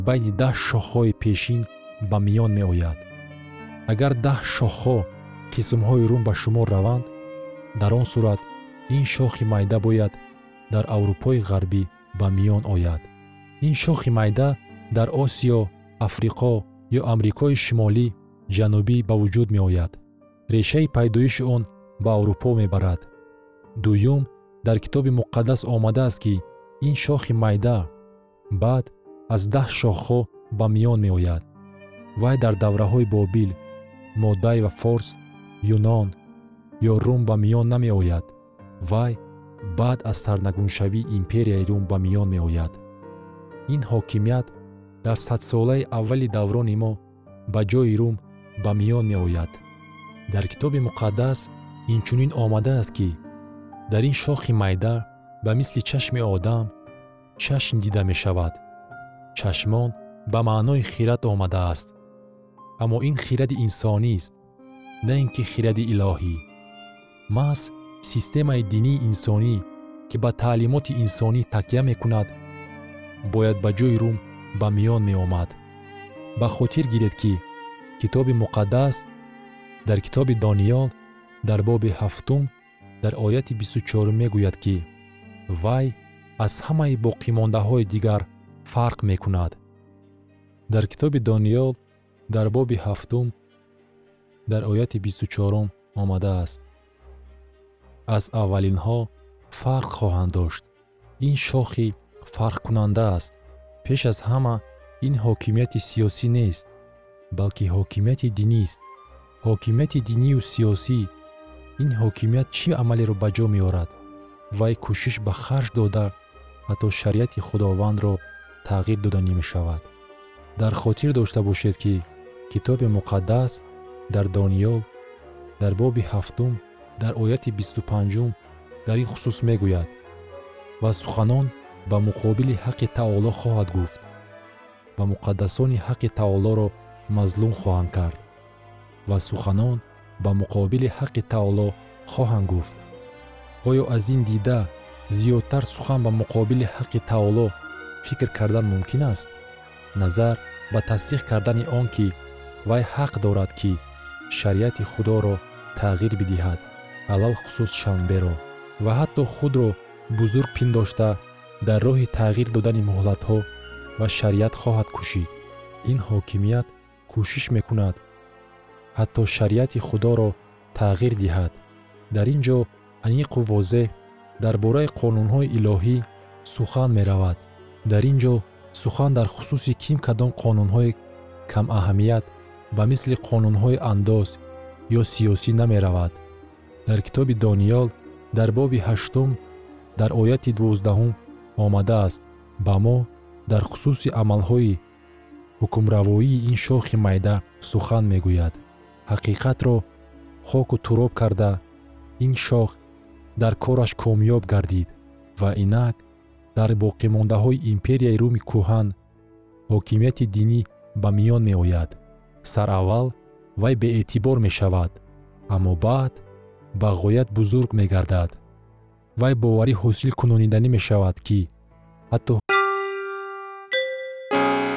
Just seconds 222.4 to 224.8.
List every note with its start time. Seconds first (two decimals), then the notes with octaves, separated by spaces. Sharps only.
222.49 G4 D6 F6 B6 D#7
223.72 C5 B6
224.31 B1 C#4 G#4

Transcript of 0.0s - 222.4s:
байни даҳ шохҳои пешин ба миён меояд. Агар даҳ шохҳо қисмҳои рум ба шумор раванд дар он сурат ин шохи майда бояд дар аврупои ғарбӣ ба миён ояд. Ин шохи майда дар осиё африқо ё амрикои шимолӣ ҷанубӣ ба вуҷуд меояд. Решаи пайдоиши он ба аврупо мебарад. Дуюм дар китоби муқаддас омадааст ки ин шохи майда баъд аз даҳ шохҳо ба миён меояд. Вай дар давраҳои бобил моддай ва форс юнон ё рум ба миён намеояд. Вай баъд аз сарнагуншавии империяи рум ба миён меояд. Ин ҳокимият дар садсолаи аввали даврони мо ба ҷои рум ба миён меояд. Дар китоби муқаддас инчунин омадааст ки дар ин шохи майда ба мисли чашми одам чашм дида мешавад. Чашмон ба маънои хирад омадааст аммо ин хиради инсонист на ин ки хиради илоҳӣ. Маҳз системаи динии инсонӣ ки ба таълимоти инсонӣ такя мекунад бояд ба ҷои рум ба миён меомад. Ба хотир гиред ки китоби муқаддас дар китоби дониёл дар боби ҳафтум дар ояти бисту чорум мегӯяд ки вай аз ҳамаи боқимондаҳои дигар фарқ мекунад. Дар китоби дониёл дар боби ҳафтум дар ояти бисту чорум омадааст. Аз аввалинҳо фарқ хоҳанд дошт. Ин шохи фарқкунанда аст пеш аз ҳама ин ҳокимияти сиёсӣ нест балки ҳокимияти динист ҳокимияти динию сиёсӣ ин ҳокимият чӣ амалеро ба ҷо меорад? Вай кӯшиш ба харҷ дода ҳатто шариати худовандро тағйир дода намешавад дар хотир дошта бошед ки китоби муқаддас дар дониёл дар боби ҳафтум дар ояти бисту панҷум дар ин хусус мегӯяд. Ва суханон ба муқобили ҳаққи таоло хоҳад гуфт ва муқаддасони ҳаққи таолоро мазлум хоҳанд кард ва суханон ба муқобили ҳаққи таоло хоҳанд гуфт. Оё аз ин дида зиёдтар сухан ба муқобили ҳаққи таоло фикр кардан мумкин аст? Назар ба тасдиқ кардани он ки вай ҳақ дорад ки шариати худоро тағйир бидиҳад алалхусус шанберо ва ҳатто худро бузург пиндошта дар роҳи тағйир додани муҳлатҳо ва шариат хоҳад кушид. Ин ҳокимият кӯшиш мекунад ҳатто шариати худоро тағйир диҳад. Дар ин ҷо аниқу возеҳ дар бораи қонунҳои илоҳӣ сухан меравад. Дар ин ҷо сухан дар хусуси ким кадом қонунҳои камаҳамият ба мисли қонунҳои андоз ё сиёсӣ намеравад. Дар китоби дониёл дар боби ҳаштум дар ояти дувоздаҳум омадааст. Ба мо дар хусуси амалҳои ҳукмравоии ин шохи майда сухан мегӯяд. Ҳақиқатро хоку туроб карда ин шох дар кораш комёб гардид ва инак дар боқимондаҳои империяи рӯми кӯҳан ҳокимияти динӣ ба миён меояд. Сараввал вай беэътибор мешавад аммо баъд ба ғоят бузург мегардад вай боварӣ ҳосил кунониданӣ мешавад ки ҳатто